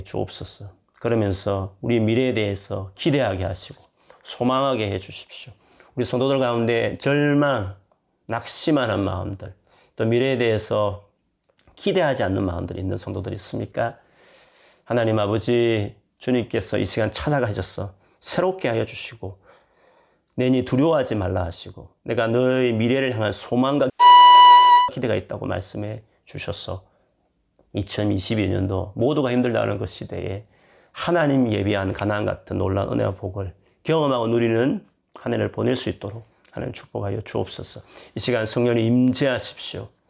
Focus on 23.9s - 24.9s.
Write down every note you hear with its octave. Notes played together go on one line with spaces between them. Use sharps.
B5